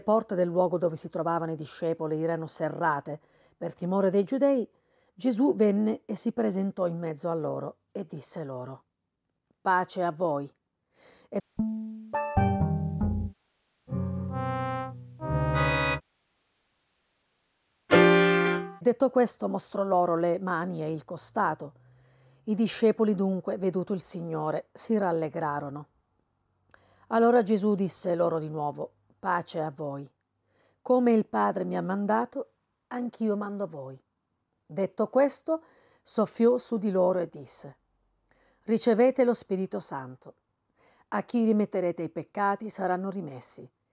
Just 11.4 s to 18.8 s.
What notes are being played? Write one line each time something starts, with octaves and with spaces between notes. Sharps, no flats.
A3
D5 A5
F#2 A#2 G3 G5
F2 D#3 E3
A1 F2 G#3
F#2 C3
B2 C4
D2 C3 D#4
C#4 B4 D#6
F3 D4 F4 G4